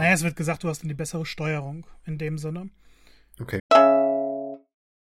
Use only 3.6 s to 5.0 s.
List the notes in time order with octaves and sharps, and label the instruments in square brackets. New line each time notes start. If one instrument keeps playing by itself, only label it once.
[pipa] C#3 E5